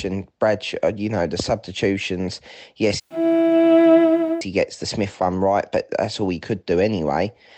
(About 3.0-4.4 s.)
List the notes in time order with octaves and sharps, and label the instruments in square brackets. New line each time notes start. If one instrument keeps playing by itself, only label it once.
[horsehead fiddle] E4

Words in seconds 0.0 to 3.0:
and Bradshaw, you know, the substitutions. Yes,